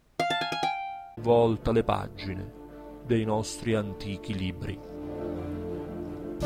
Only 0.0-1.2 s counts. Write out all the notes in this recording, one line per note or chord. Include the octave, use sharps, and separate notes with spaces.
F5
A5
G#5
G#5
G5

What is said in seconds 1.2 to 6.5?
volta le pagine dei nostri antichi libri.